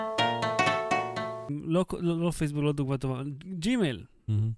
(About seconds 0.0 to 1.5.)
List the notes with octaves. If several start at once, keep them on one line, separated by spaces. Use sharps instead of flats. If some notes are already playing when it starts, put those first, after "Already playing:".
Already playing: A3
A#2 A#4
A3
F#4
A3 A4
A#2 F#4
A3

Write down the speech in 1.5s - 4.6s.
לא, לא, לא פייסבוק, לא דוגמה טובה, מהמם.